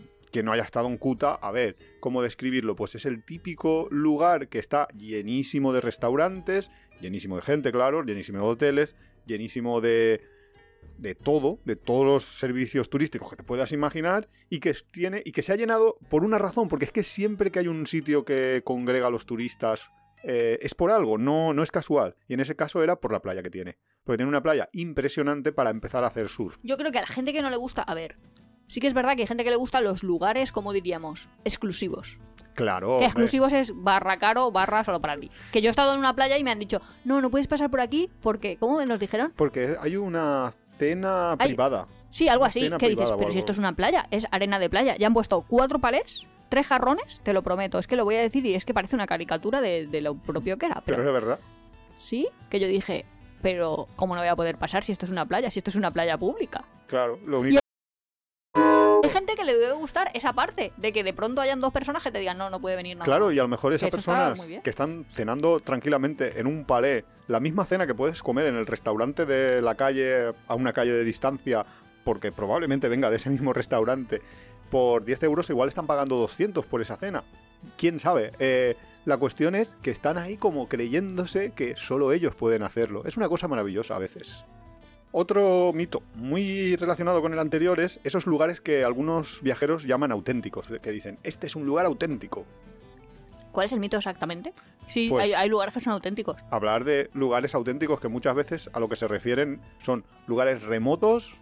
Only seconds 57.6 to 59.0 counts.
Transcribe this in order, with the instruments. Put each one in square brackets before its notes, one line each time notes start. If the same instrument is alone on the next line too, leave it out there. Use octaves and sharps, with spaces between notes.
[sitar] G#2 [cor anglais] B4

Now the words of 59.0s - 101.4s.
hay gente que le debe gustar esa parte, de que de pronto hayan dos personas que te digan, no, no puede venir nada. Claro, más". y a lo mejor esas personas que están cenando tranquilamente en un palé, la misma cena que puedes comer en el restaurante de la calle, a una calle de distancia, porque probablemente venga de ese mismo restaurante, por 10 euros igual están pagando 200 por esa cena. ¿Quién sabe? Eh, la cuestión es que están ahí como creyéndose que solo ellos pueden hacerlo. Es una cosa maravillosa a veces. Otro mito muy relacionado con el anterior es esos lugares que algunos viajeros llaman auténticos, que dicen, este es un lugar auténtico. ¿Cuál es el mito exactamente? Sí, Pues- hay, hay lugares que son auténticos. Hablar de lugares auténticos que muchas veces a lo que se refieren son lugares remotos